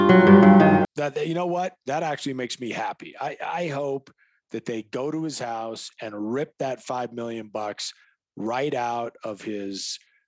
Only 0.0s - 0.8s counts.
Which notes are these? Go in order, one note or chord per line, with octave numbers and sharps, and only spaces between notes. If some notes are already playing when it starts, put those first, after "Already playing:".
Already playing: G2 F4
F#3
G2
G2
D#3